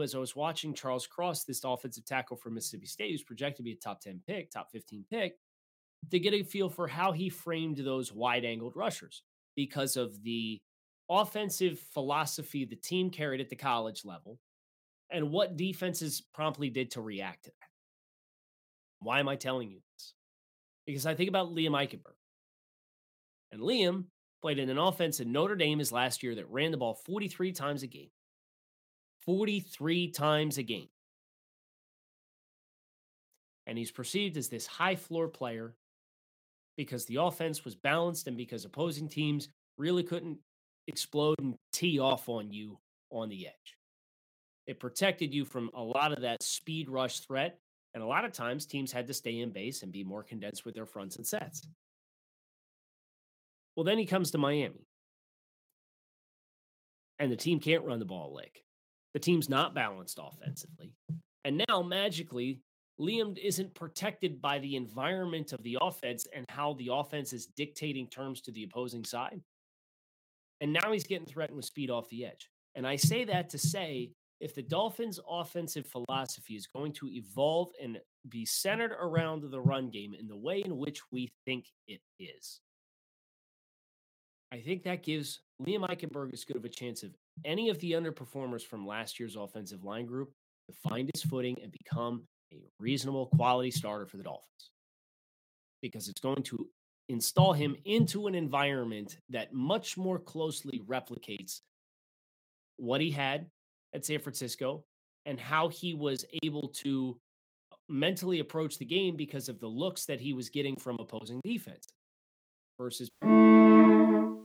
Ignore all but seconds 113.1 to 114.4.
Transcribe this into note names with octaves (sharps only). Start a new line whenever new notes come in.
A3 E4